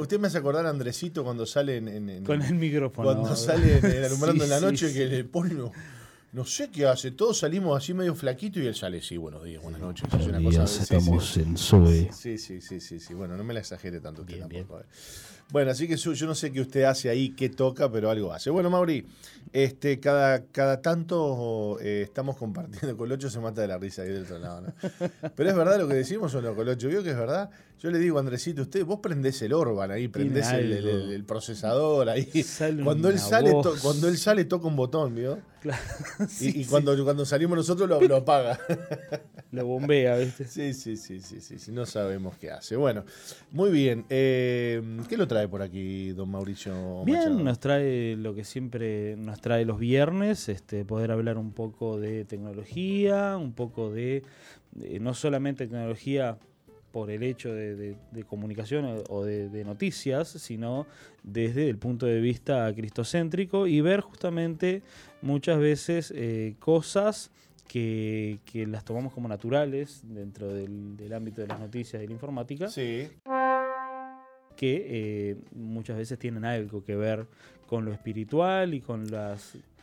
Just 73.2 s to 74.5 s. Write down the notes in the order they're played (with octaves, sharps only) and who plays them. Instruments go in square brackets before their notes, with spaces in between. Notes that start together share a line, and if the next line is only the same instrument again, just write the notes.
[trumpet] C4